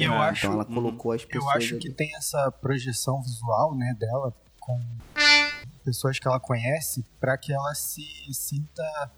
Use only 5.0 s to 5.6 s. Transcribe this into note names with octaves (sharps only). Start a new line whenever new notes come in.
D4